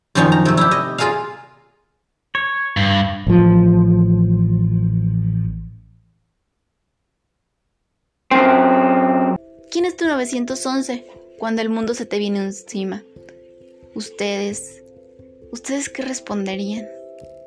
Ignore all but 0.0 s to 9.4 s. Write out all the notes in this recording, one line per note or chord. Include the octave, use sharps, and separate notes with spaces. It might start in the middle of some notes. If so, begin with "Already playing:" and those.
F#2 D#3 F3 C#4 D#4
A#5
C3 A3
E4 G4
D#5
F4 G#4 A#4 D#5 F5
C#5
G2
A1 F3
F#2 C4